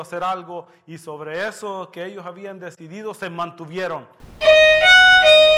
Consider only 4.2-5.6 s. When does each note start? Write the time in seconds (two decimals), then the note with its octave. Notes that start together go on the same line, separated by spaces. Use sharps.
4.41 D#5
4.82 F#5
5.24 D#5